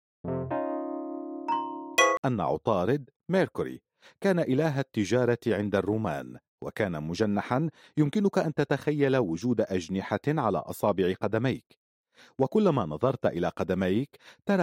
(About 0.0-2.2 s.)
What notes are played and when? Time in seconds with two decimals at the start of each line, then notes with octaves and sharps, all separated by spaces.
0.24 F2 C3
0.51 C#4 D#4 F4
1.48 A#5 C6
1.98 E4 G#4 B4 C5 F5 C#6 B6 D#7